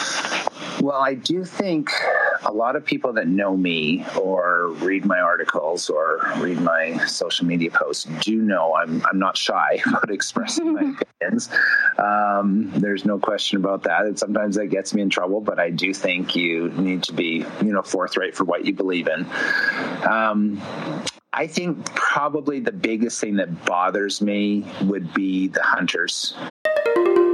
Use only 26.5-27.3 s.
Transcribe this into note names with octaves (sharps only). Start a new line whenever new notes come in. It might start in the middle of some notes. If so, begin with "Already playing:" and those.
D#5
D5
A#4
F4
G4
F4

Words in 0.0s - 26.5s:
Well, I do think a lot of people that know me or read my articles or read my social media posts do know I'm, I'm not shy about expressing my opinions. Um, there's no question about that. And sometimes that gets me in trouble, but I do think you need to be, you know, forthright for what you believe in. Um, I think probably the biggest thing that bothers me would be the hunters